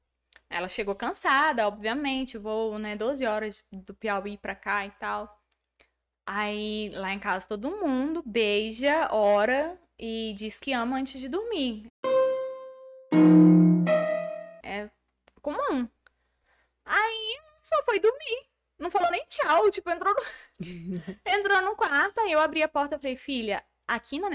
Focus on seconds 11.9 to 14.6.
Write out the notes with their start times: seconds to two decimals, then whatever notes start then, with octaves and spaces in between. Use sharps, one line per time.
12.04 C5
13.12 F3 D#4
13.87 D#5 E5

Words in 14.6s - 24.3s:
É comum. Aí, só foi dormir. Não falou nem tchau, tipo, entrou no, entrou no quarto, aí eu abri a porta e falei, filha, aqui